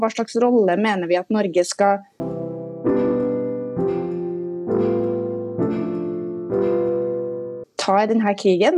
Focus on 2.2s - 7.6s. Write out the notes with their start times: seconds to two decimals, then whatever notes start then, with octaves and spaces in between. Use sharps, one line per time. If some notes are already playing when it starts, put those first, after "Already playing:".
Already playing: C3 E3 G3 C4 E4
2.84 B2 G3 B3 D4
3.76 F3 C4 G4
4.67 A2 G3 B3 F4 A4
5.58 F3 A3 D4 A4
6.50 B2 G3 B3 F4